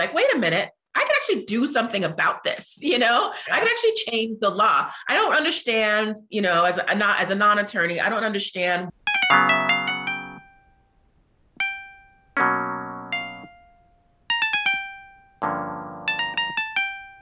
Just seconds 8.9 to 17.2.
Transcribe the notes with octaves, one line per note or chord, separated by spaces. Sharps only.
G#5
G5
F#5
C#3 F#3 B3 F5
E5
F5
F#5
G5
G5
B2 F#3 A#3 C#4
F5
A#5
A5
G#5
G5
G2 D3 F3 A#3 C#4
A5
A#5
A#5
A5
G5